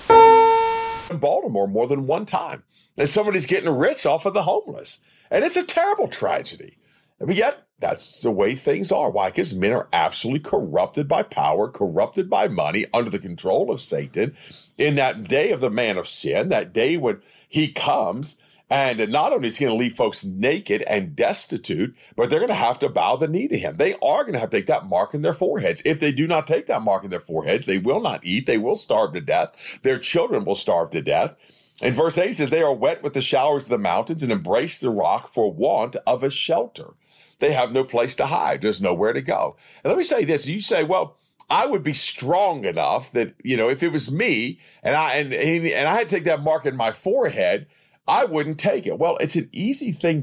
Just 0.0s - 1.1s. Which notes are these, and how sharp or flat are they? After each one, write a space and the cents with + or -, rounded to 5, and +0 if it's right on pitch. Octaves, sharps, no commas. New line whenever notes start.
A4 +45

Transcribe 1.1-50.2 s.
in Baltimore more than one time. And somebody's getting rich off of the homeless. And it's a terrible tragedy. But yet, that's the way things are. Why? Because men are absolutely corrupted by power, corrupted by money, under the control of Satan. In that day of the man of sin, that day when he comes, and not only is he going to leave folks naked and destitute, but they're going to have to bow the knee to him. They are going to have to take that mark in their foreheads. If they do not take that mark in their foreheads, they will not eat. They will starve to death. Their children will starve to death. And verse 8 says, They are wet with the showers of the mountains and embrace the rock for want of a shelter. They have no place to hide. There's nowhere to go. And let me say this. You say, well, I would be strong enough that, you know, if it was me and I, and, and I had to take that mark in my forehead, I wouldn't take it. Well, it's an easy thing